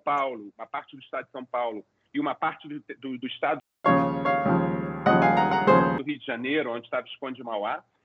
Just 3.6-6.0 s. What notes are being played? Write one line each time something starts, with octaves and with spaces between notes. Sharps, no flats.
D#2 C#3 F3 C#5 F5
C#5 F5
D#2 C#3 F3
D#2 C#3 F3 D#5 F#5
F5 G#5
F#5 A#5
F#5 A#5
D#2 C#3 F3 G#4 C5
C5